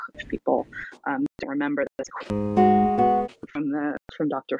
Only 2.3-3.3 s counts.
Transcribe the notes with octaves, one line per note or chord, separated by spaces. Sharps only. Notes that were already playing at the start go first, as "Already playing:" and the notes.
Already playing: G#2 G#4
G#3 F#4
B3 F#4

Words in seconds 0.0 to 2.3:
If people um, remember, that's